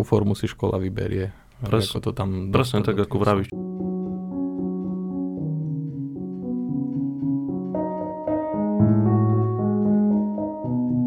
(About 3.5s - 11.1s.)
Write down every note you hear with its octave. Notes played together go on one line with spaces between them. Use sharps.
F#3
F#3
F#3
C#4
F#3
F#3
C#4
D#3
C#3
C#3
F#3
B3
C#3
C#3
C#3
F#3
D#4
D#4
D#4
G#3
A2
F#4
F#4
G#3
G#3
D#4
D#4
B2
B2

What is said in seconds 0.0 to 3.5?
formu si škola vyberie. Pres, ako to tam presne tak, ako vravíš.